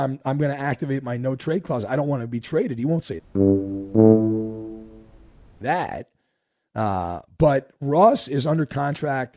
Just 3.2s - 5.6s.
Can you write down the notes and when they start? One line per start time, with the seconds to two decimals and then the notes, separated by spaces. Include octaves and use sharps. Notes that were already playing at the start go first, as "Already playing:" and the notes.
3.35 G2
3.95 A2